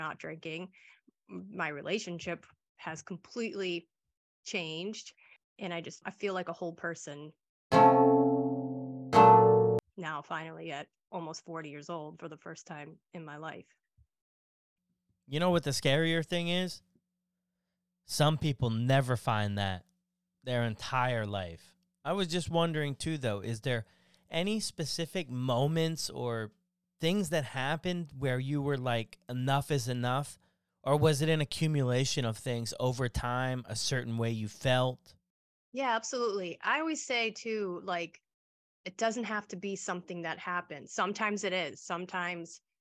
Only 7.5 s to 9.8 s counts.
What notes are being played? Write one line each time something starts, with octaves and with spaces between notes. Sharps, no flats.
C3 F3 A3 C#4
A#2 F#3 A3 D4